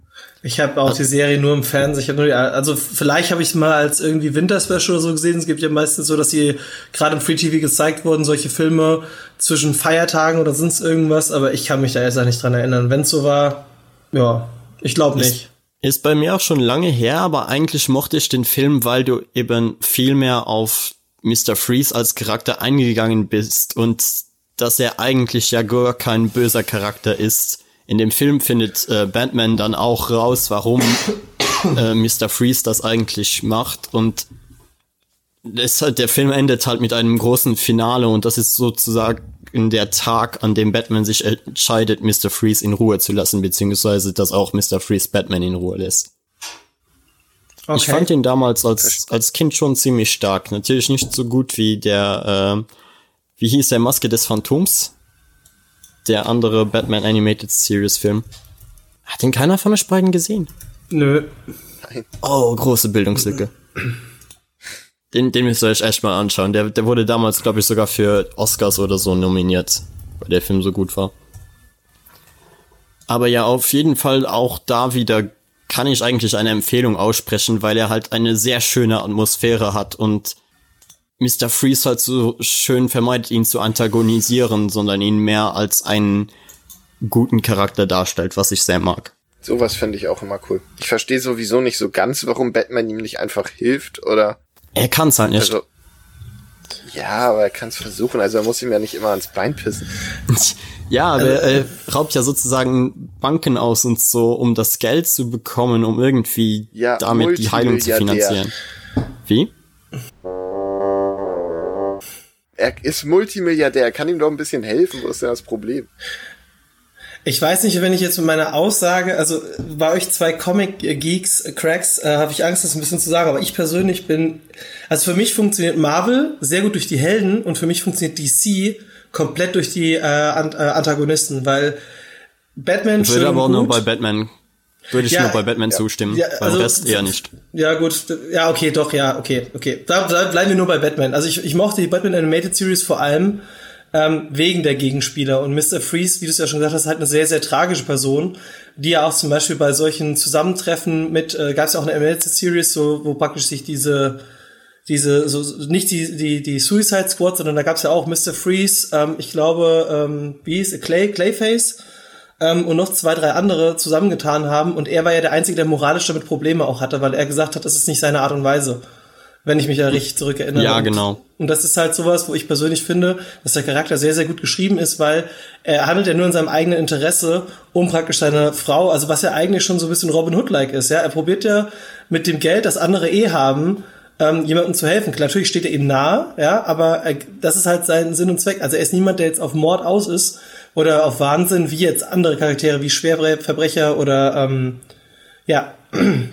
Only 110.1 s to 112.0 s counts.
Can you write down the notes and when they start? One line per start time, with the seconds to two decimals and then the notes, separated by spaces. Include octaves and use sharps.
110.25 F#2
110.52 G2
110.80 G2
111.17 G2
111.25 F#2
111.34 F2
111.48 E2
111.62 F#2
111.75 G2